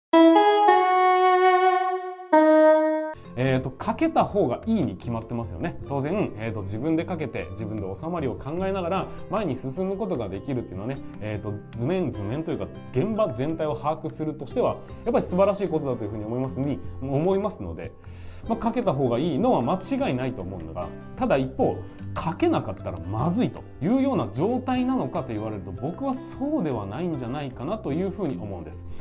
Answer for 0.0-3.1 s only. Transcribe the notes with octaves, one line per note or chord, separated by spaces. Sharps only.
E4
G#4
F#4
D#4